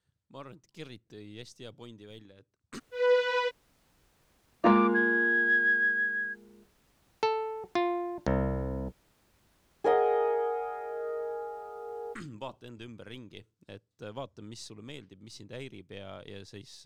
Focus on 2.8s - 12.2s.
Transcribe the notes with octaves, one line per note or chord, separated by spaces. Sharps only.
B4
G#3 A#3 F4 D6
G#6
A4
F4
C2
G#4 A#4 D#5 F#5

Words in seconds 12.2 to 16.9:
vaata enda ümberringi, et äh, vaata, mis sulle meeldib, mis sind häirib ja, ja siis